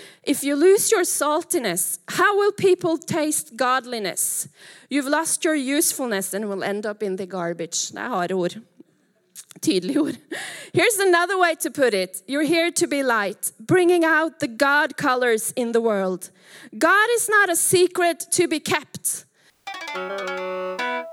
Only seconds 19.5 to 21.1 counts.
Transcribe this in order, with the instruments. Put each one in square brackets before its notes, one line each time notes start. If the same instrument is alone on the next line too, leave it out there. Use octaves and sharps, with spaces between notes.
[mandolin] G4
F#4
E4
D4
[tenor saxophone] F#3 [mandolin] C#4
[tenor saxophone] G3
[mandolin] B3
[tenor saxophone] F#3 [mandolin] C#4
[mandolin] D4
[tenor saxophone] B3 [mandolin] E4